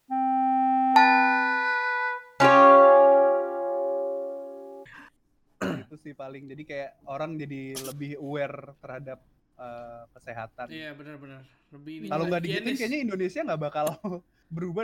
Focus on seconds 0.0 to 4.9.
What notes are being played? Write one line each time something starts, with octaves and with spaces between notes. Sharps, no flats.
C4
B4 A5
C#4 F4 G4 C#5